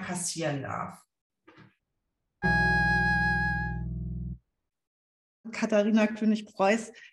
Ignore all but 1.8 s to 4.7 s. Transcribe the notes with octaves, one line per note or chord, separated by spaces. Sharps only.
B1 E3 F#3 G#5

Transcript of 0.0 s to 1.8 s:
passieren darf.